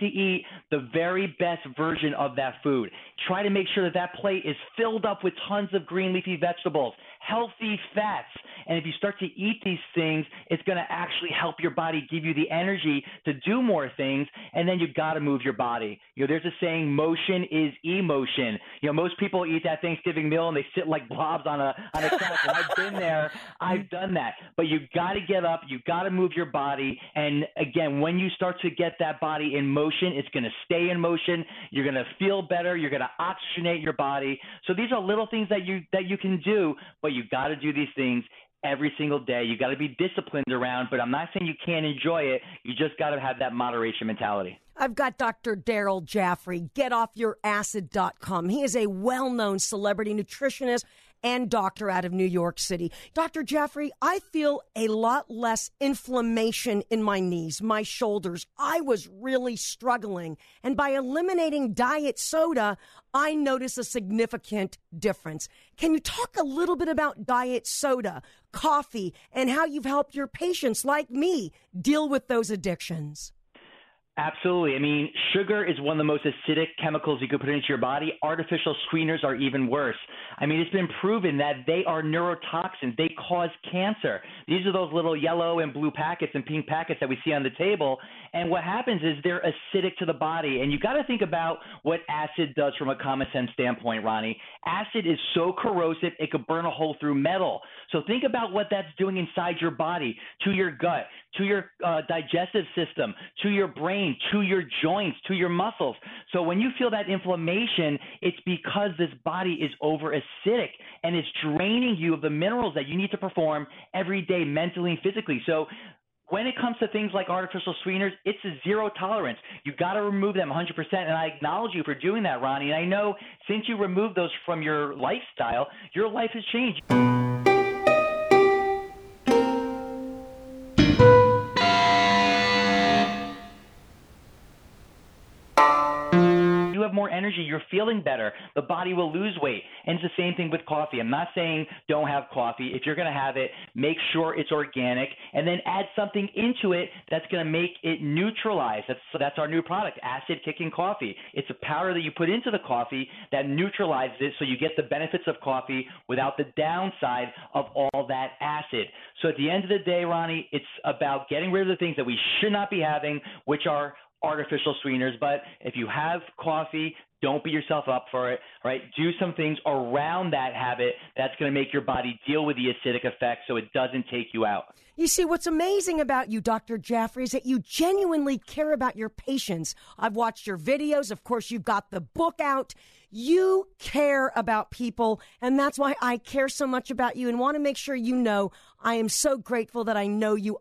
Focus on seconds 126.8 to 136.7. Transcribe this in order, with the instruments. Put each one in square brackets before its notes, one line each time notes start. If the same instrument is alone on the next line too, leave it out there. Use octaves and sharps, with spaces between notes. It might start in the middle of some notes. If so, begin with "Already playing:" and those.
[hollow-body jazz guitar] B2
G4
D#5
G4
C4 A#4
[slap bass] G#1 F#2 D4
[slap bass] A2 [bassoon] B4
[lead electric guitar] B4 F5
[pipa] D3
[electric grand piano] F3